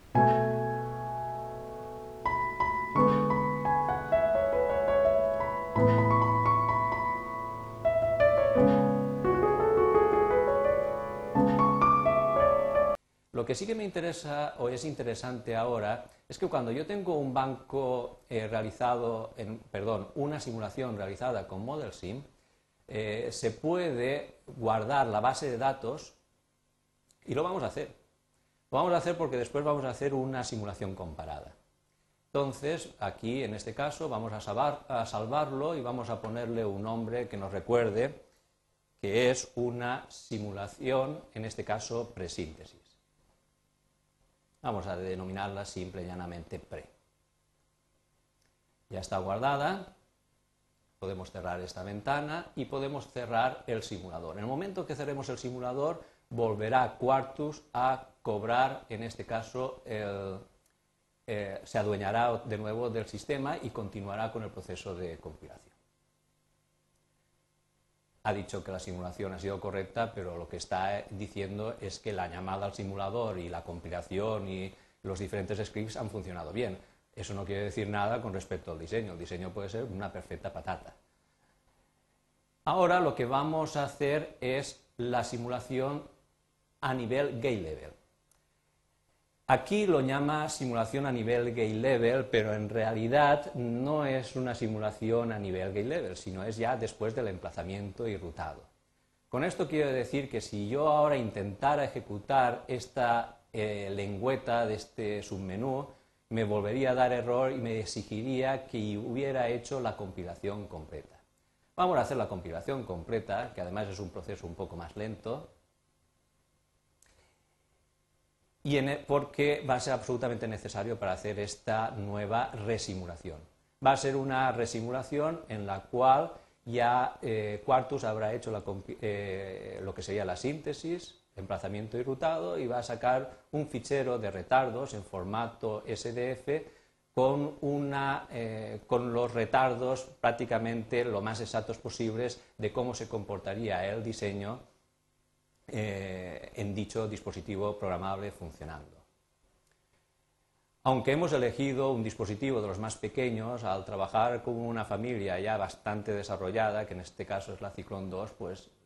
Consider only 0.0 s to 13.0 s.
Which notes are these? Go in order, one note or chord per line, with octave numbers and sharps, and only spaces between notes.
B2 A3 G#5
B5
B5
D3 G#3 B3 C#6
B5
G#5
F#5
E5
C#5
B4
C#5
C#5
E5
B5
A2 E3 B3 B5
B5
C#6
B5
C#6
B5
B5
E5
E5
D5
C#5
C#3 G#3 B3
F#4
F#4
G#4
A4
F#4
G#4
G#4
B4
C#5
D5
C#3 G#3 B3 A5
C#6
D6
E5
C#5
D5
D5